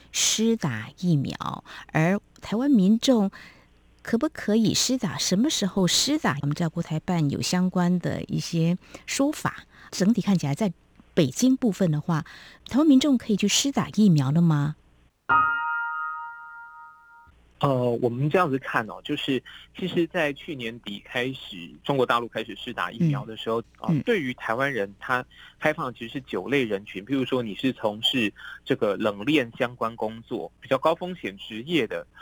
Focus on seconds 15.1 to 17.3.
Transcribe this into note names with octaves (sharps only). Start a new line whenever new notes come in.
A#5 D#6 F6